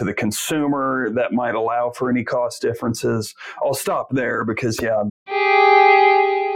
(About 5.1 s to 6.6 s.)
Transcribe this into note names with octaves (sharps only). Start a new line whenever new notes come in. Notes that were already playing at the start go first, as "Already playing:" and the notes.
G4 G#4